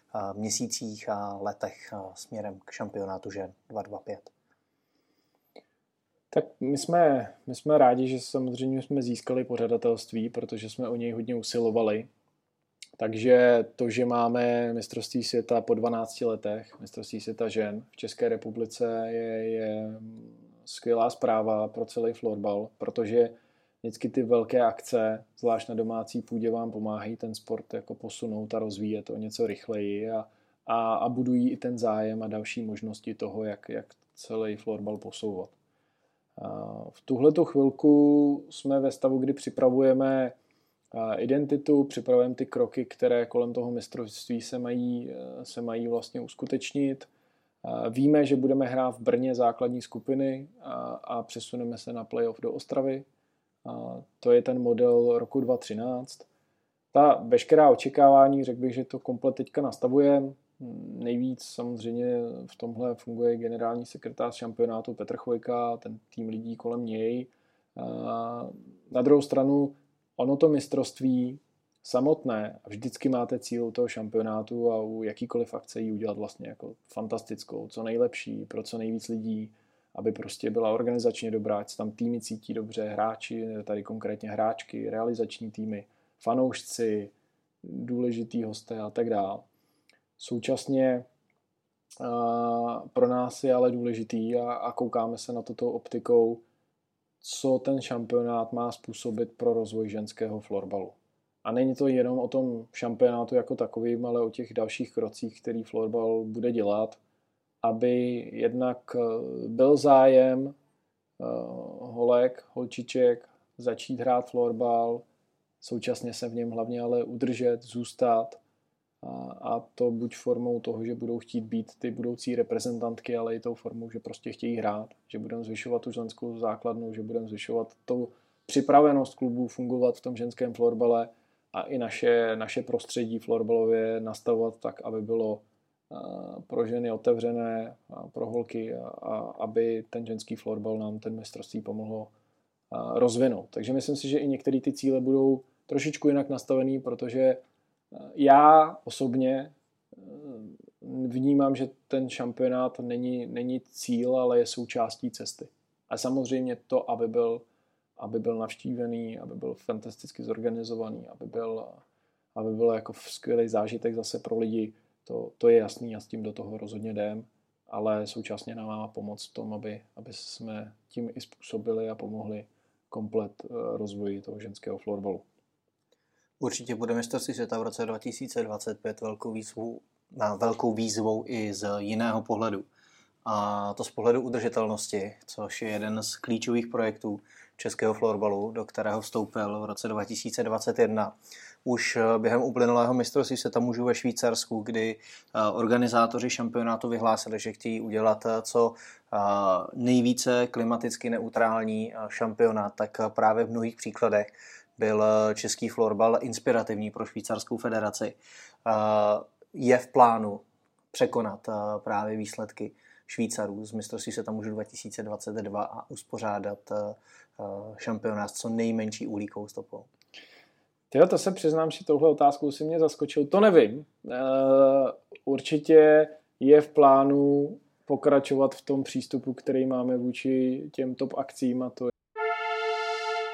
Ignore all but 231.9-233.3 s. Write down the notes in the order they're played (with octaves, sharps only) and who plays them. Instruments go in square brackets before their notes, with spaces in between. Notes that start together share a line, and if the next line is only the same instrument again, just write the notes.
[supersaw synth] A4 F5